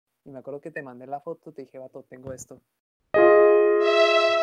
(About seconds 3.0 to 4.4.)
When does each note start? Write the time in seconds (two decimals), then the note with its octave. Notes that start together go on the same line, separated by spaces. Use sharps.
3.14 F4 G#4 D#5
3.79 E5